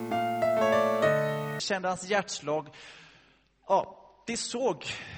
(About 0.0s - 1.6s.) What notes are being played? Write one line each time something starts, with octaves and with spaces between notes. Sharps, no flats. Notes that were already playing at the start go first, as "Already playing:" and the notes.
Already playing: A#2 A3
A#2 F5
E5
A3 C#5
D5
D3 D#5